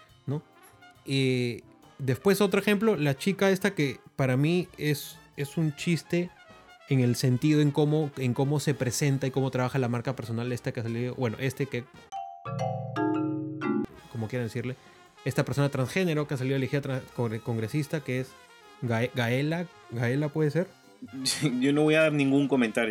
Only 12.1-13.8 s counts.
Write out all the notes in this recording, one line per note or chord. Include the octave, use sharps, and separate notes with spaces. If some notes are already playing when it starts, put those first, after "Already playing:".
F5 G5
A#2 C#3 F3
C5 E5 F#5 G5
D#4 F4 G#4 F5 A5
C#3 D#4
G#3 A3 C4 D4 F4 F#4